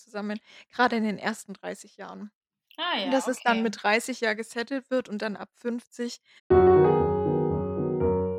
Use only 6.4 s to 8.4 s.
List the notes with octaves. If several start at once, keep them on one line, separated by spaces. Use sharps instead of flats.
F#2 F#4
F#4
D#3 F#3 B3
G#4
F#2
D#3 F#3 B3
F#2
D#3 F#3 B3
F#2 A#4